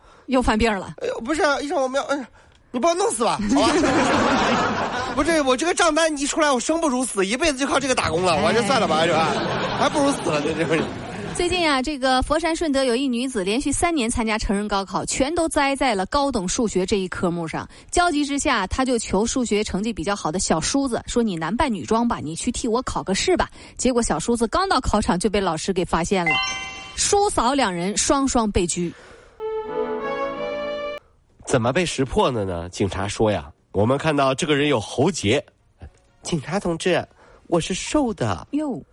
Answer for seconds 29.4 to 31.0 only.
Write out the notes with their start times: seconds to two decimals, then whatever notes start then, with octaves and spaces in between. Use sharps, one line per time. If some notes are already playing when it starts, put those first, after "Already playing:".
Already playing: A4
29.66 E3 B3 D4
30.01 E3 A3 C#4 C#5
30.36 E3 A3 C#4 D5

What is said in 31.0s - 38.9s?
怎么被识破的呢？警察说呀，我们看到这个人有喉结。警察同志，我是瘦的哟。